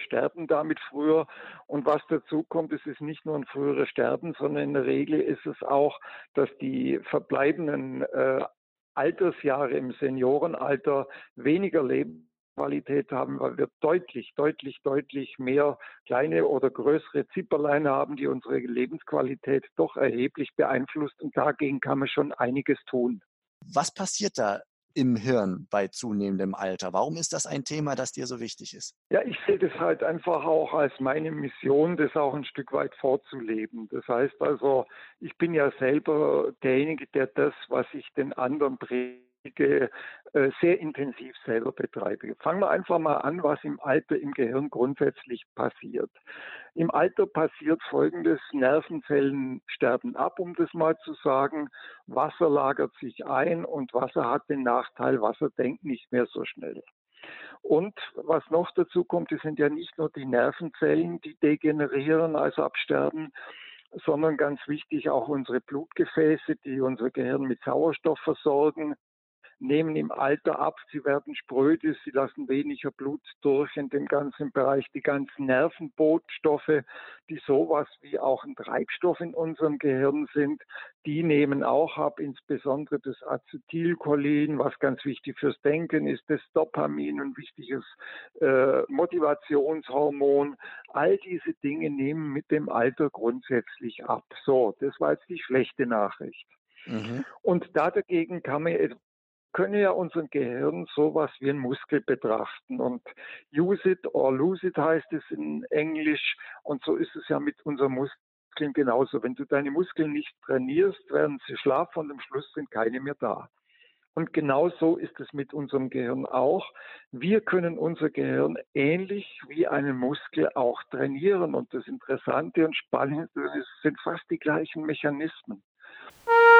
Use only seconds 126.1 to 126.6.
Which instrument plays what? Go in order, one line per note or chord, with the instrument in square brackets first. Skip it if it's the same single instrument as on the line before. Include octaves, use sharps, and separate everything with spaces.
[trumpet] A#4